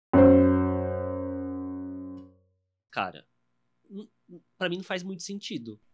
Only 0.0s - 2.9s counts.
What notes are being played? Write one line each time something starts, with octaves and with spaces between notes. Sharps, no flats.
F#2 C5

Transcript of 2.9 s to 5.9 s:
cara. Pra mim não faz muito sentido.